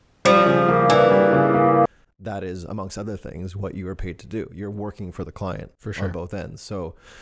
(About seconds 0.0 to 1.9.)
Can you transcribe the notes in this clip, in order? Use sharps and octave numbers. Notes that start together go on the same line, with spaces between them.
F3 G3
C#3
A#3
E3 D4
G3
C#3
A#3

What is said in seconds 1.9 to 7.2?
that is amongst other things what you are paid to do. You're working for the client For sure. on both ends, so